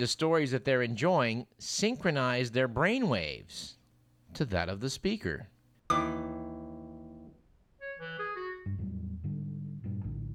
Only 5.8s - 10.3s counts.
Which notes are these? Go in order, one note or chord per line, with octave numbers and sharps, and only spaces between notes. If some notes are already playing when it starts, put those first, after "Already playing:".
D#2 E3 D6
C#5
E3
G#4
F#4
G2
E2 A2 F#3 G3
G#2 D3 G3
G2 A#2
A#1 A2 D3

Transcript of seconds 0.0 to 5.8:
to stories that they're enjoying synchronize their brain waves to that of the speaker.